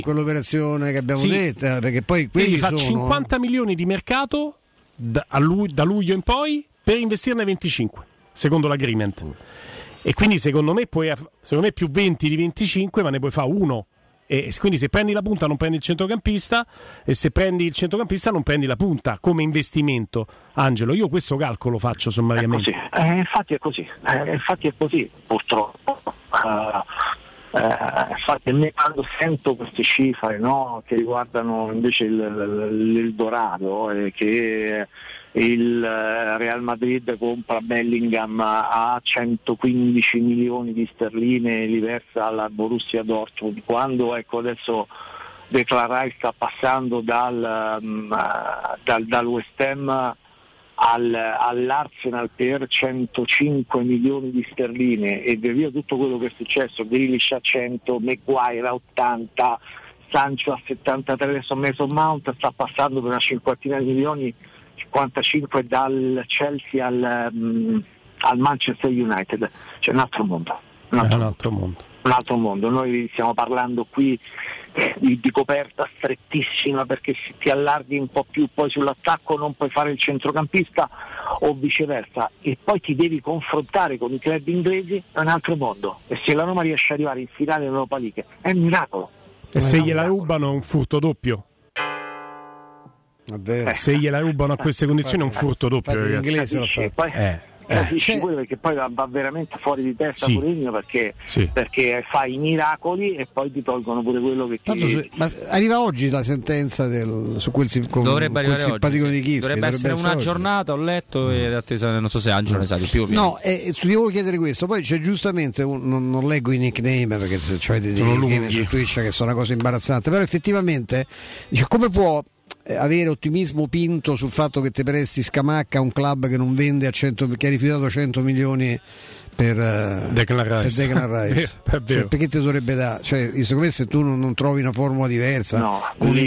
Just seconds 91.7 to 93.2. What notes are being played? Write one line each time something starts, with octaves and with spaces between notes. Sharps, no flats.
D3 G#4 B4 C5 D5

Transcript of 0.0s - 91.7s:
in quell'operazione che abbiamo Sì. detto. eh, Perché poi quelli fa sono 50 milioni di mercato da, a lu- da luglio in poi per investirne 25, secondo l'agreement. E quindi secondo me, puoi, secondo me più 20 di 25, ma ne puoi fare uno. E quindi se prendi la punta non prendi il centrocampista e se prendi il centrocampista non prendi la punta come investimento. Angelo, io questo calcolo faccio È sommariamente. così, Eh, infatti è così, Eh, infatti è così purtroppo. Eh, infatti a me quando sento queste cifre no, che riguardano invece il- l'Eldorado e che il eh, Real Madrid compra Bellingham a 115 milioni di sterline e li versa alla Borussia Dortmund quando ecco adesso Declan Rice sta passando dal, mm, eh, dal, dal West Ham al- all'Arsenal per 105 milioni di sterline e via via tutto quello che è successo, Grealish a 100, Maguire a 80, Sancho a 73, adesso Mason Mount sta passando per una cinquantina di milioni, 55 dal Chelsea al, mm, al Manchester United, c'è un altro mondo. Un È altro un altro mondo. Un altro mondo. Noi stiamo parlando qui eh, di, di coperta strettissima perché se ti allarghi un po' più poi sull'attacco non puoi fare il centrocampista o viceversa e poi ti devi confrontare con i club inglesi è un altro mondo e se la Roma riesce ad arrivare in finale dell'Europa League è un miracolo. E se gliela rubano è un furto doppio.